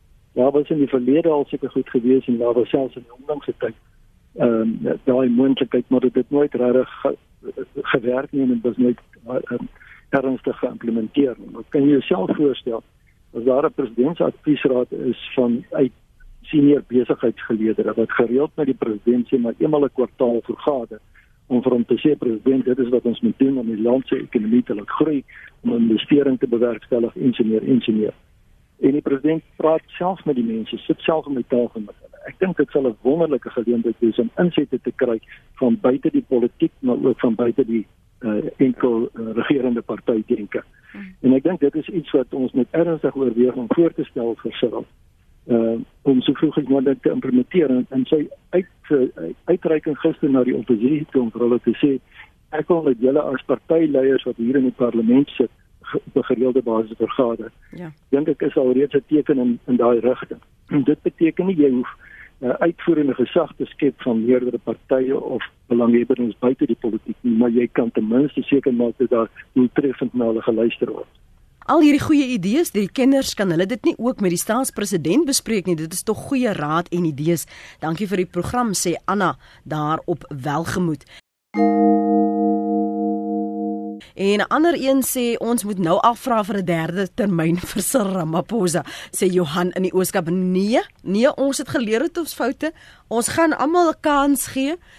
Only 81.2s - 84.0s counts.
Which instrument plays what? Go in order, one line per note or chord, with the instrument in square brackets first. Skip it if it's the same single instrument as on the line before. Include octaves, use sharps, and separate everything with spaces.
[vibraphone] G#3 D#4 A#4 F5